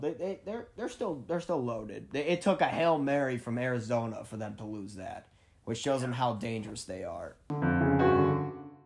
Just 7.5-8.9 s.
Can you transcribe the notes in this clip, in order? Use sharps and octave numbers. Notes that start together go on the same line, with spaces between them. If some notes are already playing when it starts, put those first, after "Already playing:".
Already playing: D3
F2
C#3
G2 F#4
D3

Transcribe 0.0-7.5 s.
They they they're they're still they're still loaded. They, it took a hail mary from Arizona for them to lose that, which shows them how dangerous they are.